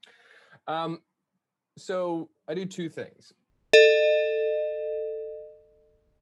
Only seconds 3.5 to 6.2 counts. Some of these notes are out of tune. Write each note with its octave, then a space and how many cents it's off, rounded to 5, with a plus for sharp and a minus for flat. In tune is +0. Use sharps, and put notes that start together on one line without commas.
A4 +10 D#5 -35